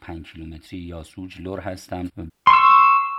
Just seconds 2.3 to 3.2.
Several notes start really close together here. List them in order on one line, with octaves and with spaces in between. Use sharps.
C6 C#6 E6